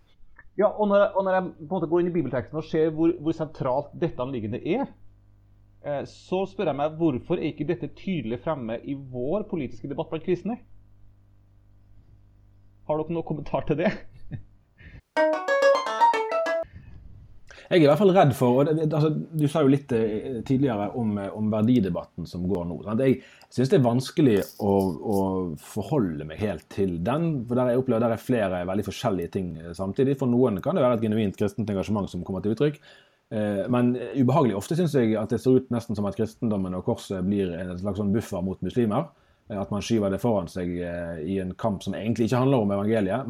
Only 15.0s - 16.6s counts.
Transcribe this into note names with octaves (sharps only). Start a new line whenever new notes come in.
D#4
F#4
C#5
C#5
C6
A3
A#5
A4
E5
E4